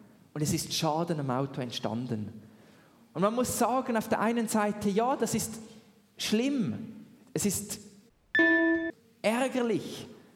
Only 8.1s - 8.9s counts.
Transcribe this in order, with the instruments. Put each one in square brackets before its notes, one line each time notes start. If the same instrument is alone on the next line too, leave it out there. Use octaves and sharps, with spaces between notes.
[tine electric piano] E4 A6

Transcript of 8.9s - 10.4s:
ärgerlich,